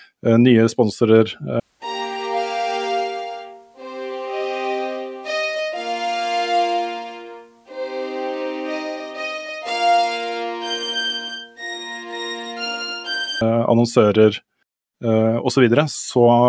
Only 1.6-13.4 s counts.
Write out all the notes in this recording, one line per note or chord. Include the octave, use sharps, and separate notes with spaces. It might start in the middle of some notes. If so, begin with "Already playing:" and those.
A#3 G4 A#5
F5
C4 G4 C5
D#5
D#5
A#3 F4 F5
C4 D#4 G4 C5
D#5
D#5
A#3 F4 F5
G6
A#3 F4 A#6
A#6
F6
G6